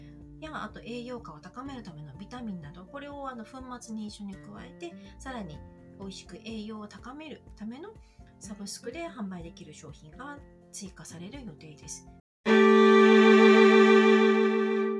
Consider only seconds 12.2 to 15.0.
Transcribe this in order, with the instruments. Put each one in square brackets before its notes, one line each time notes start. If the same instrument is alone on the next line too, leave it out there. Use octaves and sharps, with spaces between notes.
[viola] A3 G4